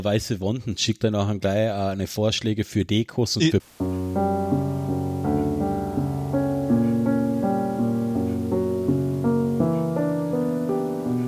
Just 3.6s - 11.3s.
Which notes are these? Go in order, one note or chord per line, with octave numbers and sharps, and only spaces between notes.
F#2
G3
C#3
F#2
D2
G3
C#3
C#4
A#2
C#4
G3
A#2
F#2
F#3
C#3
A#3
E3
D4
B3
G4
B2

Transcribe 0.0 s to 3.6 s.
weiße Wand und schickt dann auch gleich äh, eine Vorschläge für Dekos und für